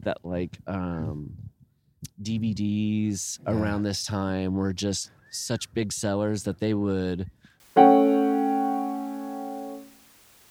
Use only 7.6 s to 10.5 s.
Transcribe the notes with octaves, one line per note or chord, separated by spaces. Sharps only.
A3 C#4 F#5 G5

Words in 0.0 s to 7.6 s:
that like um, DVDs around this time were just such big sellers that they would